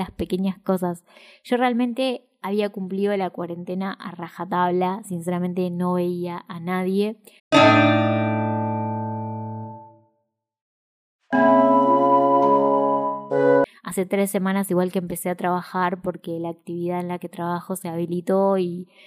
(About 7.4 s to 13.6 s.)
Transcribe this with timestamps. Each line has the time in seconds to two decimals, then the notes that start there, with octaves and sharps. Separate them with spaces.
7.52 A2 D4 D#4
11.33 C#3 A#3 C4 E5 B5
11.84 F4
12.42 G#3 A#5
13.31 C#3 B4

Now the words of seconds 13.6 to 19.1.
Hace tres semanas igual que empecé a trabajar porque la actividad en la que trabajo se habilitó y